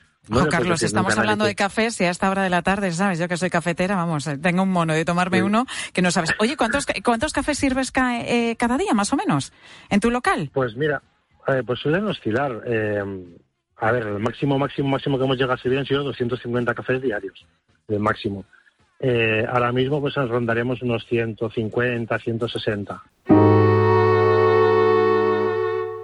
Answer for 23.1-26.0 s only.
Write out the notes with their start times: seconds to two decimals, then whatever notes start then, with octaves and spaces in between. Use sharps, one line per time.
23.29 G#2 D#4 F#4 G4 A4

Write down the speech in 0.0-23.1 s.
No Carlos, estamos hablando de cafés y a esta hora de la tarde, ¿sabes? Yo que soy cafetera, vamos, eh, tengo un mono de tomarme Sí. uno que no sabes. Oye, ¿cuántos, cuántos cafés sirves ca- eh, cada día, más o menos, en tu local? Pues mira, eh, pues suelen oscilar. eh, a ver, el máximo, máximo, máximo que hemos llegado a servir han sido 250 cafés diarios, el máximo. Eh, ahora mismo pues rondaremos unos 150, 160.